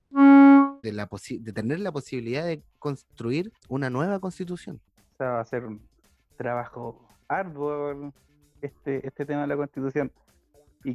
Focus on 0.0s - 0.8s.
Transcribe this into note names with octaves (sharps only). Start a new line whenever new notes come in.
C#4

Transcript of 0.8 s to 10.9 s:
la de tener la posibilidad de construir una nueva constitución. O sea, va a ser un trabajo arduo este, este tema de la constitución y